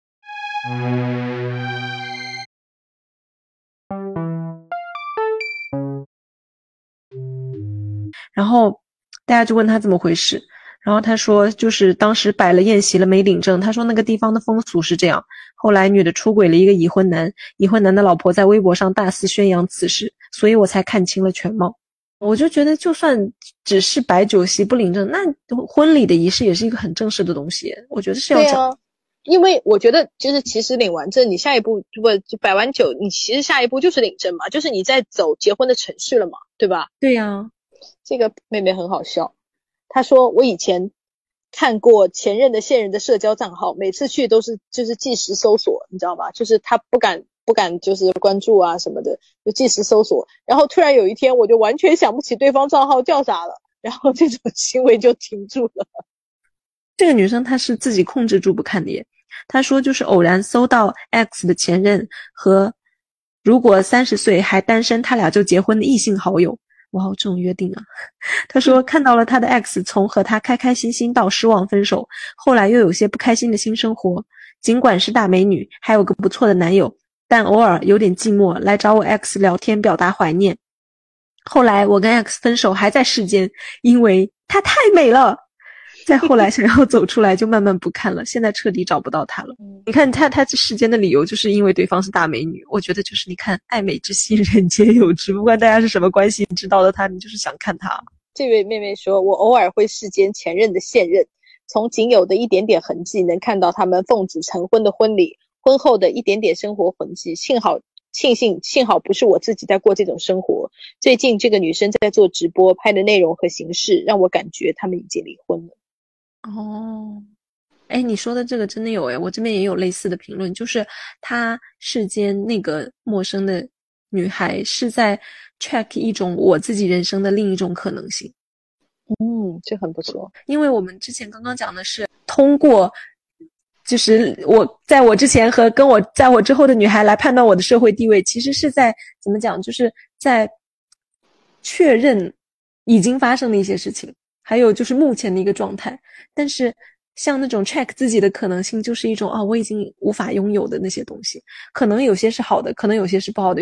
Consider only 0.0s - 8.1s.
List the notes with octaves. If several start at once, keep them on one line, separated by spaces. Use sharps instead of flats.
G#5
B2
G5
C7
G3
E3
F5
D6
A4
D7
C#3
C3
G#2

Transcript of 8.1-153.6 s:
然后大家就问他怎么回事，然后他说就是当时摆了宴席了没领证，他说那个地方的风俗是这样。后来女的出轨了一个已婚男，已婚男的老婆在微博上大肆宣扬此事，所以我才看清了全貌。我就觉得就算只是摆酒席不领证，那婚礼的仪式也是一个很正式的东西，我觉得是要讲。因为我觉得，就是其实领完证，你下一步不就摆完酒，你其实下一步就是领证嘛，就是你在走结婚的程序了嘛，对吧？对呀，这个妹妹很好笑，她说我以前看过前任的现任的社交账号，每次去都是就是即时搜索，你知道吗？就是她不敢不敢就是关注啊什么的，就即时搜索。然后突然有一天，我就完全想不起对方账号叫啥了，然后这种行为就停住了。这个女生她是自己控制住不看的耶。他说，就是偶然搜到 X 的前任和 如果三十岁还单身，他俩就结婚的异性好友。哇，这种约定啊！他说看到了他的 X 从和他开开心心到失望分手，后来又有些不开心的新生活。尽管是大美女，还有个不错的男友，但偶尔有点寂寞，来找我 X 聊天表达怀念。后来我跟 X 分手还在世间，因为她太美了。再后来想要走出来，就慢慢不看了。现在彻底找不到他了。你看他，他这世间的理由就是因为对方是大美女。我觉得就是你看，爱美之心，人皆有之。不管大家是什么关系，你知道的他，你就是想看他。这位妹妹说：“我偶尔会世间前任的现任，从仅有的一点点痕迹，能看到他们奉子成婚的婚礼，婚后的一点点生活痕迹。幸好，庆幸，幸好不是我自己在过这种生活。最近这个女生在做直播，拍的内容和形式让我感觉他们已经离婚了。”哦，哎，你说的这个真的有哎，我这边也有类似的评论，就是他世间那个陌生的女孩是在 check 一种我自己人生的另一种可能性。嗯，这很不错，因为我们之前刚刚讲的是通过，就是我在我之前和跟我在我之后的女孩来判断我的社会地位，其实是在怎么讲，就是在确认已经发生的一些事情。还有就是目前的一个状态，但是 像那种 check 自己的可能性，就是一种啊，我已经无法拥有的那些东西，可能有些是好的，可能有些是不好的。